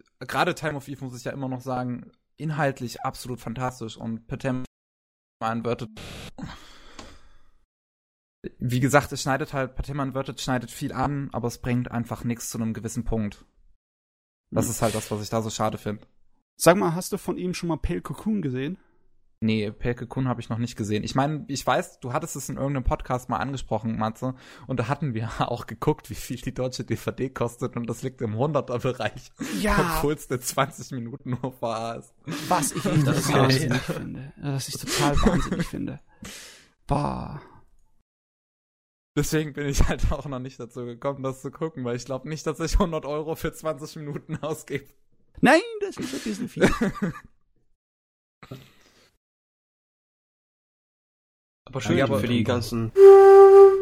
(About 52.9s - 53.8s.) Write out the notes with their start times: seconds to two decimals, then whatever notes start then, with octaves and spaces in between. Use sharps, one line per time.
52.97 G4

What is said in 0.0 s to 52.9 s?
gerade Time of Eve muss ich ja immer noch sagen, inhaltlich absolut fantastisch und Patem Inverted wie gesagt, es schneidet halt, Pateman Wörtet schneidet viel an, aber es bringt einfach nichts zu einem gewissen Punkt. Das hm. ist halt das, was ich da so schade finde. Sag mal, hast du von ihm schon mal Pale Cocoon gesehen? Nee, Pale Cocoon habe ich noch nicht gesehen. Ich meine, ich weiß, du hattest es in irgendeinem Podcast mal angesprochen, Matze, und da hatten wir auch geguckt, wie viel die deutsche DVD kostet und das liegt im 100er-Bereich. Ja. Obwohl es eine 20 Minuten OVA ist. Was ich nicht das wahnsinnig finde. Was ich total wahnsinnig finde. Bah. Deswegen bin ich halt auch noch nicht dazu gekommen, das zu gucken, weil ich glaube nicht, dass ich 100 Euro für 20 Minuten ausgebe. Nein, das ist ein bisschen viel. aber schön ja, aber für die ganzen,